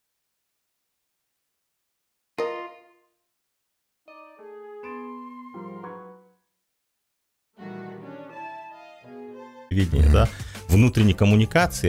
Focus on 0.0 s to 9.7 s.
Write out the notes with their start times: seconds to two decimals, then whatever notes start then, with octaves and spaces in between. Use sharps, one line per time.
2.38 F4 A#4 D#5
4.08 D#4 D5 D#5
4.39 A3 G#4
4.83 B3 C6 A6 D7 E7
5.54 G#2 F3 G3 A#4
5.83 F#3 B4 C#6 G#6
7.57 A#2 D#3 E3 G3 A3 F#4
8.01 C#4 D4
8.32 E4 A5
8.70 D#5 F5
9.02 B2 G#4
9.35 C5 A5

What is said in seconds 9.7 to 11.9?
видение, mm-hmm. да, внутренние коммуникации,